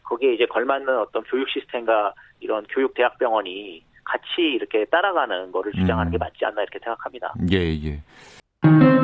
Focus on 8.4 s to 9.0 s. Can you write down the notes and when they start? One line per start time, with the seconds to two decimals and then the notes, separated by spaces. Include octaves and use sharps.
8.64 D#3
8.81 C4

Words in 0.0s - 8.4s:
거기에 이제 걸맞는 어떤 교육 시스템과 이런 교육 대학병원이 같이 이렇게 따라가는 거를 주장하는 음. 게 맞지 않나 이렇게 생각합니다. 예, 예.